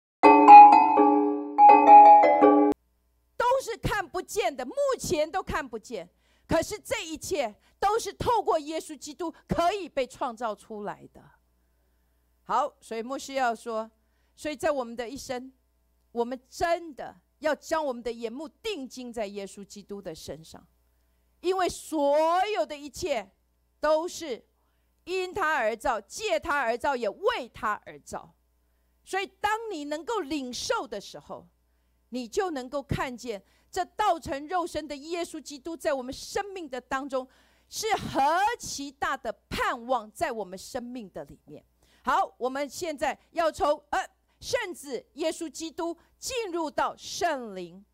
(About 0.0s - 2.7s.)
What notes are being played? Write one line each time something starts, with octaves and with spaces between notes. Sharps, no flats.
D4 G#4 C#5 F#5 A5
G#5 B5
F#5 A5
D4 G#4 C#5
G#5
D4 G#4 C#5 F#5 A5
E5 G#5
E5 G#5
D5 F#5
D4 G#4 C#5